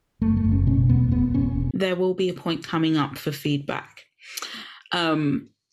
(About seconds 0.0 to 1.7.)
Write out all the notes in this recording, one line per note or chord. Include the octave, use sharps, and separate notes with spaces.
F#1 A3
A3
F#1
C#4
B2 C#4
E2 B3
E1 B3
E1 C#4